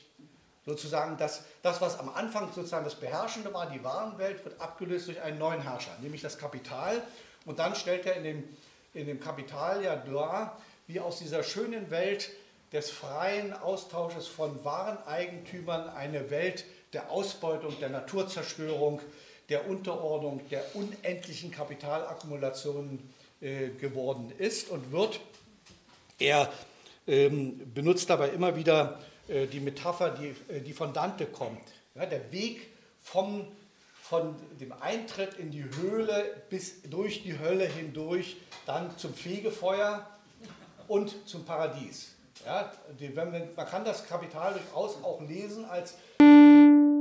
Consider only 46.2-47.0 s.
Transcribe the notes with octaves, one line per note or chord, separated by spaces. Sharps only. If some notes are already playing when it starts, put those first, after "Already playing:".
Already playing: D4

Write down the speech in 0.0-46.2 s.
Sozusagen das, das, was am Anfang sozusagen das Beherrschende war, die Warenwelt, wird abgelöst durch einen neuen Herrscher, nämlich das Kapital. Und dann stellt er in dem, in dem Kapital ja dar, wie aus dieser schönen Welt des freien Austausches von Wareneigentümern eine Welt der Ausbeutung, der Naturzerstörung, der Unterordnung, der unendlichen Kapitalakkumulation äh, geworden ist und wird. Er benutzt dabei immer wieder äh, die Metapher, die, äh, die von Dante kommt. Ja, der Weg vom, von dem Eintritt in die Höhle bis durch die Hölle hindurch, dann zum Fegefeuer und zum Paradies. Ja, die, man, man kann das Kapital durchaus auch lesen als